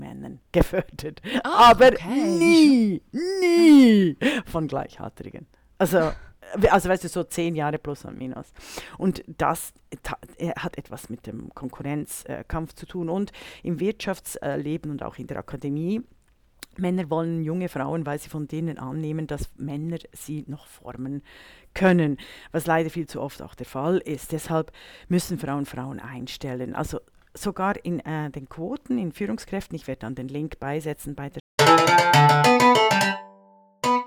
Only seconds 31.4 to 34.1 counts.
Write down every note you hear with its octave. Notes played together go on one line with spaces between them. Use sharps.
D3
E3
E3
F3
F3
D3
D3
B3
B3
A3
G3
G3
B3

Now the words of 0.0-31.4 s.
Männern gefördert. Oh, aber okay. nie, nie von Gleichaltrigen. Also also weißt du, so zehn Jahre plus und minus. Und das hat etwas mit dem Konkurrenzkampf zu tun und im Wirtschaftsleben und auch in der Akademie. Männer wollen junge Frauen, weil sie von denen annehmen, dass Männer sie noch formen können, was leider viel zu oft auch der Fall ist. Deshalb müssen Frauen Frauen einstellen. Also sogar in äh, den Quoten in Führungskräften, ich werde dann den Link beisetzen bei der